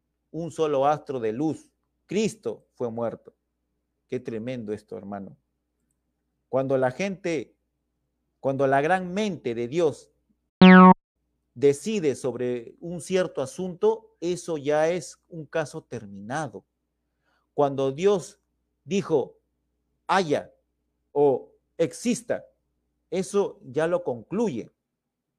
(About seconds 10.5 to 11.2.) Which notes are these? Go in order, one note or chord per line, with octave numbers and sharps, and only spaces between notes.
F#3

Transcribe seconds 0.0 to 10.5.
un solo astro de luz, Cristo fue muerto. Qué tremendo esto, hermano. Cuando la gente, cuando la gran mente de Dios